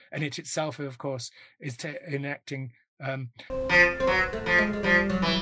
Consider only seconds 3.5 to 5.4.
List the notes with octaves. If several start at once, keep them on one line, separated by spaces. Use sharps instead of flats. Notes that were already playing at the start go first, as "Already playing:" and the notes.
Already playing: C4
F3
C4
F#3 B3
A3
F3
G#3
G#3
F3 G3
F#3
E3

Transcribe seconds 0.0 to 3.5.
And it itself, of course, is enacting um,